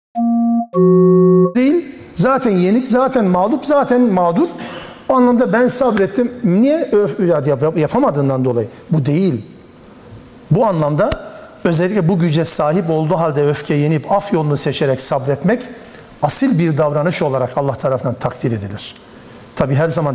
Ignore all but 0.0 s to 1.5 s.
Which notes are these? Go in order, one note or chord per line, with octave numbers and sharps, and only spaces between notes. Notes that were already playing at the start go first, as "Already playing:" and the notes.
A#3
F3 F#4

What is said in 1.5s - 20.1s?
değil. Zaten yenik, zaten mağlup, zaten mağdur. O anlamda ben sabrettim. Niye öf, yap, yapamadığından dolayı? Bu değil. Bu anlamda özellikle bu güce sahip olduğu halde öfke yenip af yolunu seçerek sabretmek asil bir davranış olarak Allah tarafından takdir edilir. Tabi her zaman